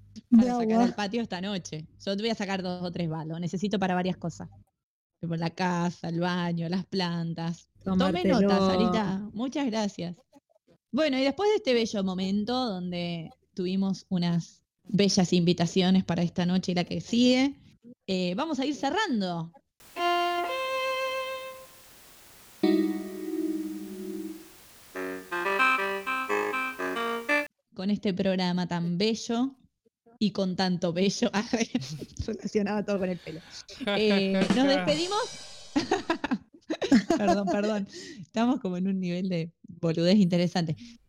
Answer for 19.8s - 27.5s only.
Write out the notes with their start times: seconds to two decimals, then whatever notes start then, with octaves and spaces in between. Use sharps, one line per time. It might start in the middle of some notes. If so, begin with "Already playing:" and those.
19.98 F4
20.47 C5
22.63 G3 G#3 D#4 E4 F#4
24.95 F#2
25.32 F3
25.45 G3
25.59 C4
25.78 G3
26.07 C4
26.29 G#2
26.53 C4
26.78 F#2
26.96 A#3
27.29 D4